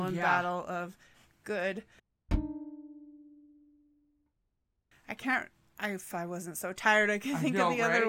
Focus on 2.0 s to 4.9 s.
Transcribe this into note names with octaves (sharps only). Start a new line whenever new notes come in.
D4 D#4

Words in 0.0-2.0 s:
Oh, and yeah. battle of good